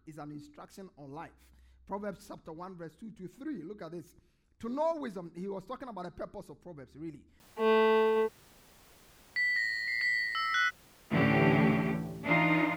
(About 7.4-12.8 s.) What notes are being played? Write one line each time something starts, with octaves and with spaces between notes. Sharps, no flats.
A3
B6
A#6
C7
B6
E6
F#6
D2 A2 D3 E3 C#4 G4
E3 D4 D#4 F4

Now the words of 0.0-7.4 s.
It's an instruction on life. Proverbs chapter 1, verse 2 to 3. Look at this. To know wisdom, he was talking about the purpose of Proverbs, really.